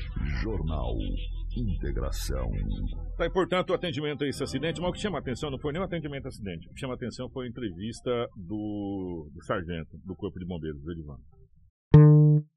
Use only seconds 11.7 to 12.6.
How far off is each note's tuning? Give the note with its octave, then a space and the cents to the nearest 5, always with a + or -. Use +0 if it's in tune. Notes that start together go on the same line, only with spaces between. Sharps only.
D3 +40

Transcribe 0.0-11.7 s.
Jornal integração. Tá, e portanto, o atendimento a esse acidente, mas o que chama atenção não foi nem o atendimento a acidente. O que chama atenção foi a entrevista do, do sargento do Corpo de Bombeiros, do Edivan.